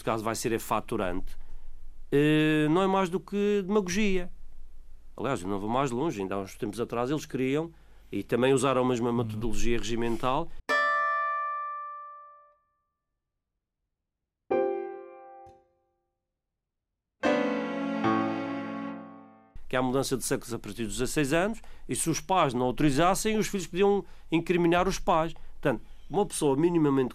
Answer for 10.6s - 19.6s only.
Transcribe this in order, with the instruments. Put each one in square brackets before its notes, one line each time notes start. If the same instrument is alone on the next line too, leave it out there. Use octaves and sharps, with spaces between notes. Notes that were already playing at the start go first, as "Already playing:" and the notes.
[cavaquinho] D5 E5
[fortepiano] F4 G4 C5 G5
[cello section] F3 A3 C#4 [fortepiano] B3 D4 C5
[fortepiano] A2